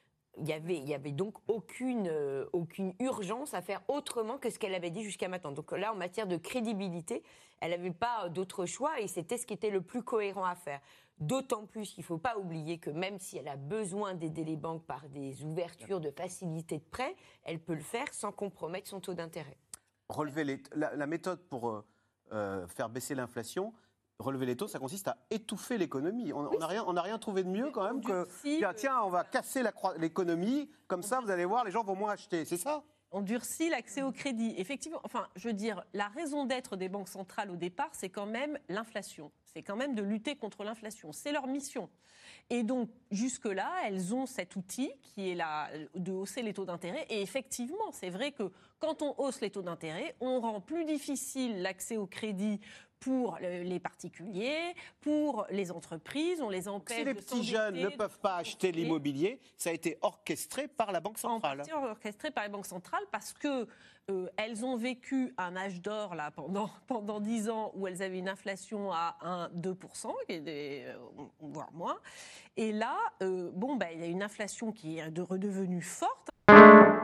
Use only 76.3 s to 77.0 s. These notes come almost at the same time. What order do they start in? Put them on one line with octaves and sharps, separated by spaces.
G#3 D4 A3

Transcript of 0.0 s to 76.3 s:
il y avait, donc aucune, euh, aucune urgence à faire autrement que ce qu'elle avait dit jusqu'à maintenant. Donc là, en matière de crédibilité, elle n'avait pas d'autre choix et c'était ce qui était le plus cohérent à faire. D'autant plus qu'il ne faut pas oublier que même si elle a besoin d'aider les banques par des ouvertures de facilité de prêt, elle peut le faire sans compromettre son taux d'intérêt. Relever la, méthode pour euh, euh, faire baisser l'inflation, relever les taux, ça consiste à étouffer l'économie. On n'a rien, rien trouvé de mieux quand même que tiens, tiens, on va casser l'économie, comme ça, vous allez voir, les gens vont moins acheter. C'est ça? On durcit l'accès au crédit. Effectivement, enfin, je veux dire, la raison d'être des banques centrales au départ, c'est quand même l'inflation. C'est quand même de lutter contre l'inflation. C'est leur mission. Et donc, jusque-là, elles ont cet outil qui est là, de hausser les taux d'intérêt. Et effectivement, c'est vrai que quand on hausse les taux d'intérêt, on rend plus difficile l'accès au crédit pour les particuliers, pour les entreprises, on les empêche. Si les petits jeunes ne peuvent pas acheter l'immobilier, ça a été orchestré par la Banque centrale. En orchestré par la Banque centrale parce que euh, elles ont vécu un âge d'or là pendant pendant dix ans où elles avaient une inflation à 1 2 euh, voire moins. Et là, euh, bon, bah, il y a une inflation qui est de redevenue forte,